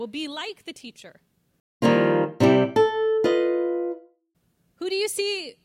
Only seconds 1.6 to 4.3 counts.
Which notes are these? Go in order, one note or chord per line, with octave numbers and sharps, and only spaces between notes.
D#3 F3 G3 A#3 F4
C3 G3 E4 G4
A4
F4 B4 D#5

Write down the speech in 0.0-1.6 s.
will be like the teacher.